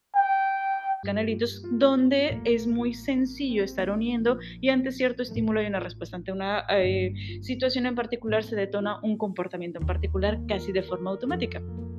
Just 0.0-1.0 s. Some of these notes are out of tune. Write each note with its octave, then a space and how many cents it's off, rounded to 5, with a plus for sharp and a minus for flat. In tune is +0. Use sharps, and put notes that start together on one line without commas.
G5 -10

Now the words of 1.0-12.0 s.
canalitos donde es muy sencillo estar uniendo y ante cierto estímulo y una respuesta, ante una eh, situación en particular se detona un comportamiento en particular casi de forma automática.